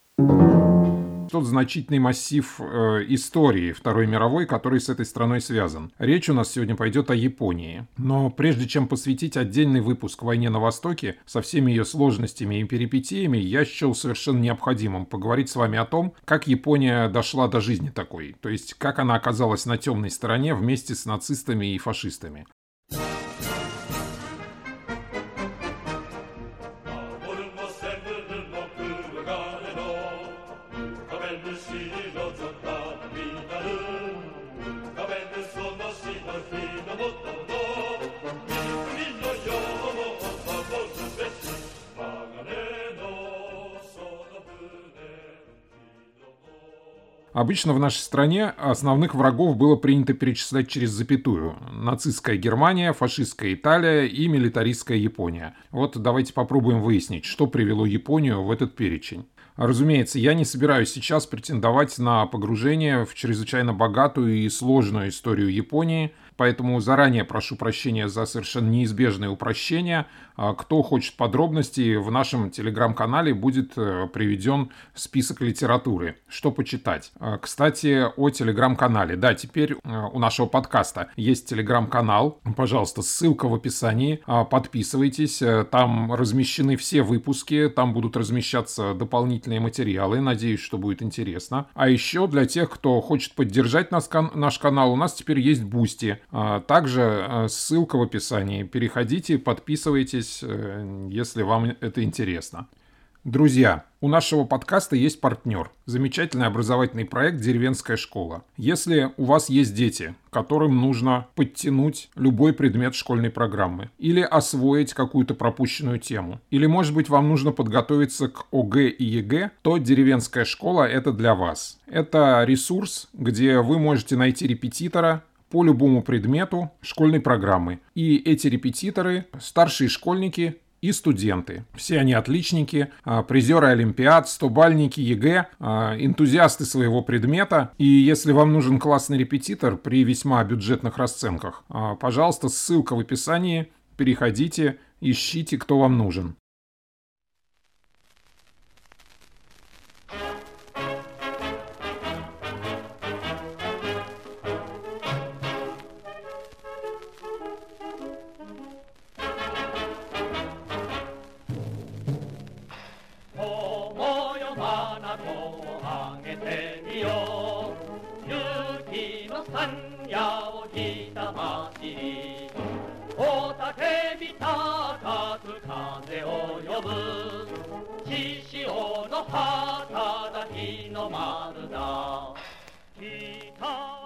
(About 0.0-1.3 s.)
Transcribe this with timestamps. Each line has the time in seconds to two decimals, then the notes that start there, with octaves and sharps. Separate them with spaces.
0.18 C#3
0.29 F#2
0.40 E2
0.50 F2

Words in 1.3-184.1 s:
тот значительный массив э, истории Второй мировой, который с этой страной связан. Речь у нас сегодня пойдет о Японии. Но прежде чем посвятить отдельный выпуск войне на Востоке со всеми ее сложностями и перипетиями, я счел совершенно необходимым поговорить с вами о том, как Япония дошла до жизни такой, то есть как она оказалась на темной стороне вместе с нацистами и фашистами. Обычно в нашей стране основных врагов было принято перечислять через запятую. Нацистская Германия, фашистская Италия и милитаристская Япония. Вот давайте попробуем выяснить, что привело Японию в этот перечень. Разумеется, я не собираюсь сейчас претендовать на погружение в чрезвычайно богатую и сложную историю Японии, поэтому заранее прошу прощения за совершенно неизбежные упрощения. А, кто хочет подробностей, в нашем телеграм-канале будет э, приведен список литературы, что почитать. А, кстати, о телеграм-канале. Да, теперь э, у нашего подкаста есть телеграм-канал. Пожалуйста, ссылка в описании. А, подписывайтесь. Э, там размещены все выпуски, там будут размещаться дополнительные материалы. Надеюсь, что будет интересно. А еще для тех, кто хочет поддержать нас, наш канал, у нас теперь есть Boosty. А, также а, ссылка в описании. Переходите, подписывайтесь, э, если вам это интересно. Друзья, у нашего подкаста есть партнер. Замечательный образовательный проект «Деревенская школа». Если у вас есть дети, которым нужно подтянуть любой предмет школьной программы, или освоить какую-то пропущенную тему, или, может быть, вам нужно подготовиться к ОГЭ и ЕГЭ, то «Деревенская школа»— это для вас. Это ресурс, где вы можете найти репетитора, по любому предмету школьной программы. И эти репетиторы, старшие школьники и студенты. Все они отличники, а, призеры Олимпиад, стобальники ЕГЭ, а, энтузиасты своего предмета. И если вам нужен классный репетитор при весьма бюджетных расценках, а, пожалуйста, ссылка в описании, переходите, ищите, кто вам нужен. ぴたか風を呼ぶ。獅子王の旗だ日の丸だ。